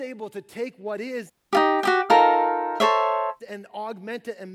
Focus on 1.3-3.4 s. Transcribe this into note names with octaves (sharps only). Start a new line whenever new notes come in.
D#4 F4 G4
F#4 G4 G5
D#4 F4 A4 A#4
A4 C5 C#5 E5